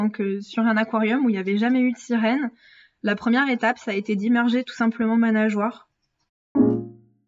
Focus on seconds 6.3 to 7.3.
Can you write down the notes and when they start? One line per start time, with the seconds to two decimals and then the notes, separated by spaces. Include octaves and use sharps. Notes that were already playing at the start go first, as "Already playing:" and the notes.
6.55 A#2 G#3 C#4